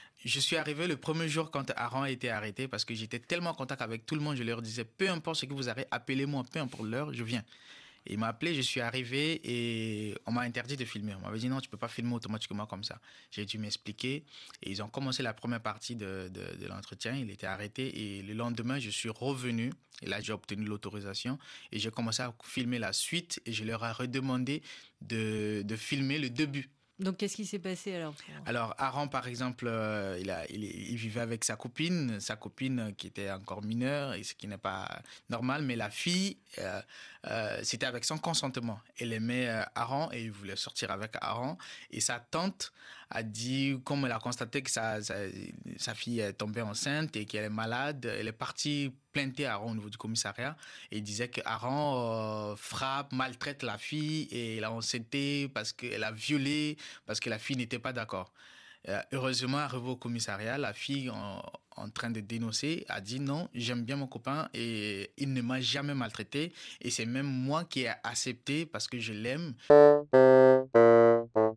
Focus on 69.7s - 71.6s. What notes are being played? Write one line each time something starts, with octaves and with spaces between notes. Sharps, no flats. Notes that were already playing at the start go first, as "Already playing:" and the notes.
Already playing: D3
C3
A#2
A2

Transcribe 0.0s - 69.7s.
Je suis arrivé le premier jour quand Aaron a été arrêté, parce que j'étais tellement en contact avec tout le monde, je leur disais, peu importe ce que vous avez, appelez-moi, peu importe l'heure, je viens. Il m'a appelé, je suis arrivé et on m'a interdit de filmer. On m'avait dit non, tu peux pas filmer automatiquement comme ça. J'ai dû m'expliquer et ils ont commencé la première partie de, de, de l'entretien. Il était arrêté et le lendemain, je suis revenu et là, j'ai obtenu l'autorisation et j'ai commencé à filmer la suite et je leur ai redemandé de, de filmer le début. Donc, qu'est-ce qui s'est passé alors Alors, Aaron, par exemple, euh, il, a, il, il, vivait avec sa copine, sa copine qui était encore mineure, et ce qui n'est pas normal, mais la fille, euh, euh, c'était avec son consentement. Elle aimait Aaron et il voulait sortir avec Aaron. Et sa tante a dit, comme elle a constaté que sa, sa, fille est tombée enceinte et qu'elle est malade, elle est partie plainter Aaron au niveau du commissariat et disait que Aaron euh, frappe, maltraite la fille et l'a enceinté parce qu'elle a violé, parce que la fille n'était pas d'accord. Euh, heureusement, arrivé au commissariat, la fille en, en train de dénoncer a dit non, j'aime bien mon copain et il ne m'a jamais maltraité et c'est même moi qui ai accepté parce que je l'aime,